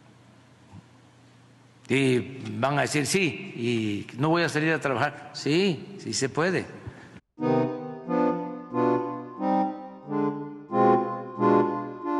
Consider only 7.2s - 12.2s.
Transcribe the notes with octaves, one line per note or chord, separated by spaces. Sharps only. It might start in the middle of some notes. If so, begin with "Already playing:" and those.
C3 D#3 B3 D#4
F3 B3 D4
B2 B3 D4 F4
G3 C4 D#4
D3 G#3 D4
B2 G#3 C4 F4
B2 G#3 D4 F4
D4 F4